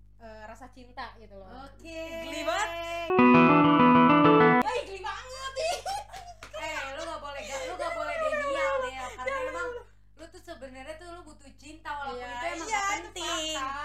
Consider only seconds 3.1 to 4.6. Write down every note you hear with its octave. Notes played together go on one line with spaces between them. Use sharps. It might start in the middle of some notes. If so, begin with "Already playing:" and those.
Already playing: F#4
B3
E3
D4
E3
B3
E3
D4
E3 A4
B3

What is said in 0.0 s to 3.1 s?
eh, rasa cinta gitu loh Oke. Geli banget.